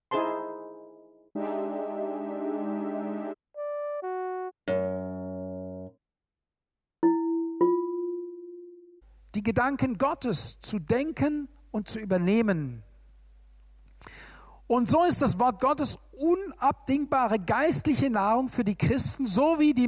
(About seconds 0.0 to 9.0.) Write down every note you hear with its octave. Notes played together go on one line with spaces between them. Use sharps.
D#4 E4 G#4 C5 A5 C6
G#3 D4 D#4 G4 E5
D5
F#4
F#2
E4
F4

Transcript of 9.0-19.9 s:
die Gedanken Gottes zu denken und zu übernehmen. Und so ist das Wort Gottes unabdingbare geistliche Nahrung für die Christen, so wie die